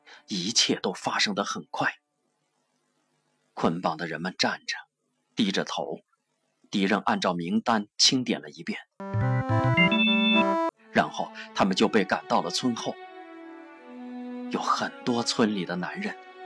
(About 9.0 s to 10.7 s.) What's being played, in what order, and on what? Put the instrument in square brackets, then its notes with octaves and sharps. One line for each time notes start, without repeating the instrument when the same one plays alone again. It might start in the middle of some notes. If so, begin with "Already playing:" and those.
Already playing: [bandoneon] G3
[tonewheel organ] A2
[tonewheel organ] B2 [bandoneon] C4
[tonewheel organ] A2 [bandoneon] E4
[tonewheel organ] B2
[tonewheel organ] F3 [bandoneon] G3
[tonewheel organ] A3
[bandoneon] G3
E4